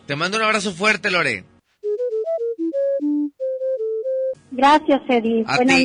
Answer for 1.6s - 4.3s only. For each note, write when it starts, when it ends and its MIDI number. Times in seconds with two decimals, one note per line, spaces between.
1.84 1.95 68
1.98 2.08 71
2.11 2.25 69
2.25 2.36 76
2.39 2.52 70
2.58 2.69 64
2.73 2.99 73
3.01 3.25 62
3.40 3.59 72
3.59 3.77 72
3.78 4.01 69
4.04 4.31 72